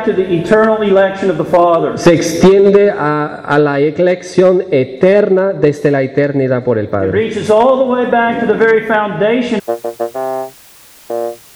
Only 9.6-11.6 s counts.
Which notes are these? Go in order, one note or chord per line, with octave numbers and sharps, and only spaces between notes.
A#2
A#2
A#2
C3
A#2